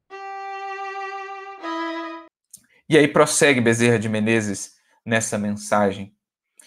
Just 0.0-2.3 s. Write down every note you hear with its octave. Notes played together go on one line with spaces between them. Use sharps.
G4
E4 D#5